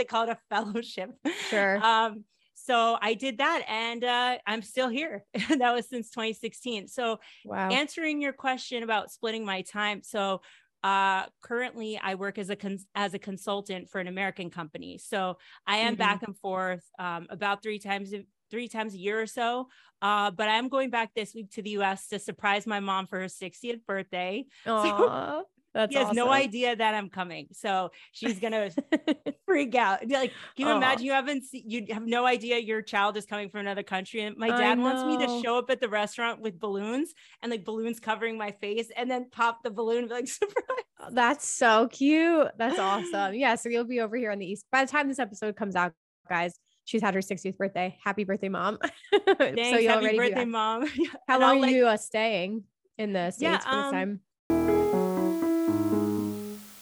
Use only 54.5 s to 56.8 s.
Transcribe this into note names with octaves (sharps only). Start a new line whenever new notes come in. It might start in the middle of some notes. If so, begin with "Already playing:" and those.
Already playing: E1 E4
G#4
F#3
E4
E4
G#2
G#3
G#3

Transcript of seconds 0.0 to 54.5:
They call it a fellowship. Sure. Um, so I did that and uh, I'm still here. that was since 2016. So wow. answering your question about splitting my time. So uh, currently I work as a cons- as a consultant for an American company. So I am mm-hmm. back and forth um, about three times three times a year or so. Uh, but I'm going back this week to the US to surprise my mom for her 60th birthday. Aww. So that's he has awesome. no idea that I'm coming. So she's gonna freak out. Like, can you oh. imagine you haven't seen, you have no idea your child is coming from another country. And my dad wants me to show up at the restaurant with balloons and like balloons covering my face and then pop the balloon like surprise. That's so cute. That's awesome. Yeah. So you'll be over here on the east. By the time this episode comes out, guys, she's had her 60th birthday. Happy birthday, mom. Thanks, so you happy birthday, mom. How long are you uh, staying in the States yeah, for this um, time?